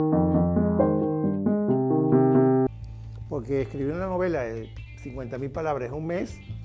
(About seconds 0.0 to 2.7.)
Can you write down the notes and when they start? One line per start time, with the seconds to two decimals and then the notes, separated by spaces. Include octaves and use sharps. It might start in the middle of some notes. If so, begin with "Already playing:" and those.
Already playing: D#3
0.12 F2
0.34 F2
0.56 G#3
0.79 D#3 C5
1.01 D#3
1.23 G2
1.46 G#3
1.68 C3
1.90 D#3
2.12 C3
2.35 C3